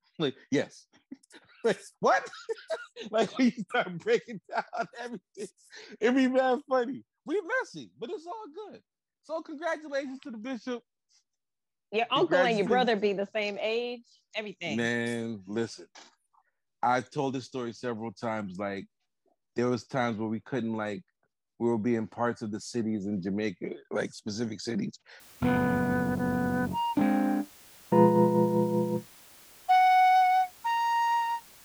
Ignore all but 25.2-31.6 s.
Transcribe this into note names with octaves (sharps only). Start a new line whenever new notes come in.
F#1 F2 A2 B3
B3
A#5
G#3 A#3 C4 D4
B2 F3 G#3 F4 B4 A#5
F#5
A#5